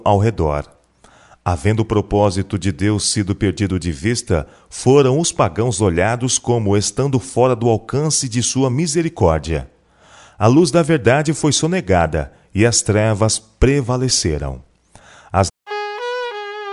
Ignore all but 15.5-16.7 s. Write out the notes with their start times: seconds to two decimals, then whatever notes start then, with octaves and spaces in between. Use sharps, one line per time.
15.68 G#4
16.01 B4
16.34 G#4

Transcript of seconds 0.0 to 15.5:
ao redor. Havendo o propósito de Deus sido perdido de vista, foram os pagãos olhados como estando fora do alcance de sua misericórdia. A luz da verdade foi sonegada e as trevas prevaleceram. As